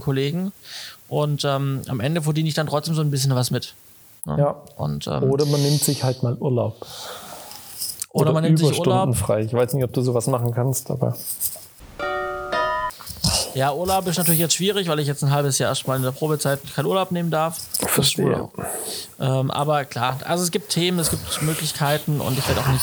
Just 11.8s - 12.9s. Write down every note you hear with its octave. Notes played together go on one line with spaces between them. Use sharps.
F#4 D5 D#6 F6
D#5 F5 B5 A6 A#6 G7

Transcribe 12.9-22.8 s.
ja, Urlaub ist natürlich jetzt schwierig, weil ich jetzt ein halbes Jahr erstmal in der Probezeit keinen Urlaub nehmen darf. Verstehe. Ähm, aber klar, also es gibt Themen, es gibt Möglichkeiten und ich werde auch nicht,